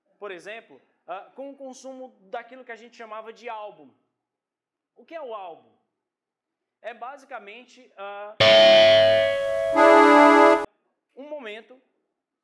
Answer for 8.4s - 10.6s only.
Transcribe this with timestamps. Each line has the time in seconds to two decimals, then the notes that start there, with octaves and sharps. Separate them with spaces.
8.41 C#5 E5
9.75 D4 E4 G#4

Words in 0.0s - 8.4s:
por exemplo, ah, com o consumo daquilo que a gente chamava de álbum. O que é o álbum? É basicamente